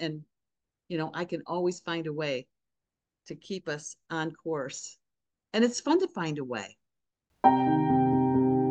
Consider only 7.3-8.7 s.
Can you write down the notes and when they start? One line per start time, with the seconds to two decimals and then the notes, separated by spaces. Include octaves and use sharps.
7.44 C3 G5 A#5
7.66 D#3
7.89 C3
8.12 C3
8.34 C3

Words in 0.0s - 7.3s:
And you know, I can always find a way to keep us on course, and it's fun to find a way.